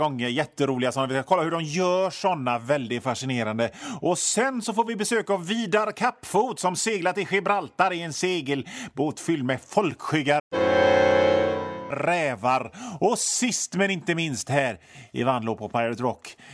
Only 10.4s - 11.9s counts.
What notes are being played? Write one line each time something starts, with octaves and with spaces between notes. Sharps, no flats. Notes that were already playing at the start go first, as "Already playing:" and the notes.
F#2 A2 D#3 E4 C5 C#5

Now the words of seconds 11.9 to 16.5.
rävar och sist men inte minst här i Vanlo på Pirate Rock